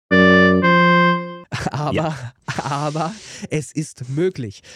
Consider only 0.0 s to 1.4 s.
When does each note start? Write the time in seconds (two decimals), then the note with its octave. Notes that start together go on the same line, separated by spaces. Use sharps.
0.11 F#2 D5
0.63 F3 C5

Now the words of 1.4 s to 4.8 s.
aber, Ja. aber es ist möglich.